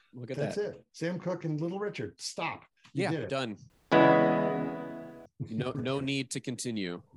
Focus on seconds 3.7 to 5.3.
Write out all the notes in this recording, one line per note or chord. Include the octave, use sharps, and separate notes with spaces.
E2 C#3 G#3 B3 E4